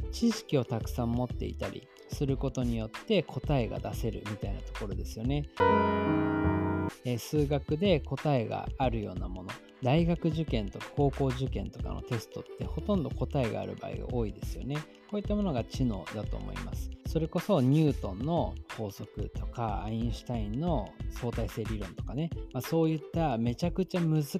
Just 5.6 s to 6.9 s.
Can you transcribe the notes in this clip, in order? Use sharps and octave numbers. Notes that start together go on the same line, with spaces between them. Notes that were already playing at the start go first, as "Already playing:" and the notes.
Already playing: F#2 A#4 B4
G#3
D#3
F#2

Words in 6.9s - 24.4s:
え、数学で答えがあるようなもの大学受験とか高校受験とかのテストってほとんど答えがある場合が多いですよね。こういったものが知能だと思います。それこそニュートンの法則とかアインシュタインの相対性理論とかね、まあ、そういっためちゃくちゃ難